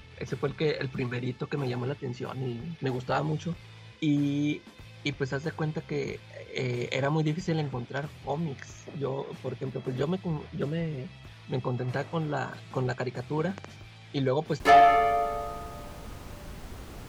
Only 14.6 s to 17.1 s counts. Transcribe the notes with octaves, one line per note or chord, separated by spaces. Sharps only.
G#4 A4 D5 F5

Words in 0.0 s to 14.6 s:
Ese fue el que el primerito que me llamó la atención y me gustaba mucho. Y, y pues haz de cuenta que eh, era muy difícil encontrar cómics. Yo, por ejemplo, pues yo me, yo me, me contentaba con la, con la caricatura y luego pues